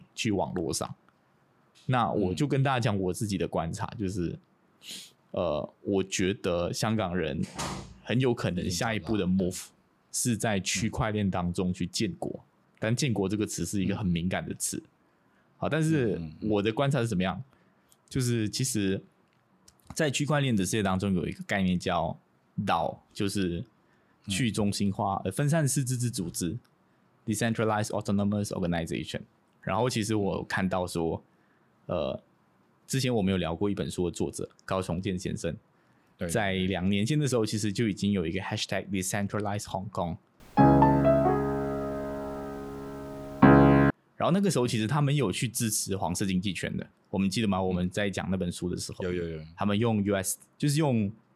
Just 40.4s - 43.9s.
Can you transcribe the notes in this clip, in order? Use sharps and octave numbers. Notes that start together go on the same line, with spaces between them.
C#2 C#3 E3 G#5
A5
E5
F#4
G#4
C#2 C#3 E3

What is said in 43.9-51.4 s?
然后那个时候，其实他们有去支持黄色经济圈的。我们记得吗？我们在讲那本书的时候，有有有，他们用 US 就是用